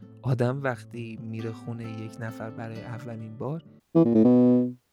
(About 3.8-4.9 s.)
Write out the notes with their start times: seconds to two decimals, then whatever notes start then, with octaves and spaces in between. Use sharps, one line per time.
3.95 E3
4.05 A#2
4.15 A2
4.24 B2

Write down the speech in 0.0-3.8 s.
آدم وقتی میره خونه یک نفر برای اولین بار